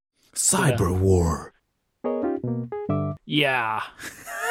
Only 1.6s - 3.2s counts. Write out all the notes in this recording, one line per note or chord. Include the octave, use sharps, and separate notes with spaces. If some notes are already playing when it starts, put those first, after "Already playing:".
B3 G#4 A#4 C#5 D#5
C#4 D#4 F4 G4
B2 A#3
G#4
G2 D3 E5 D6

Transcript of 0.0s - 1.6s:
Cyber war.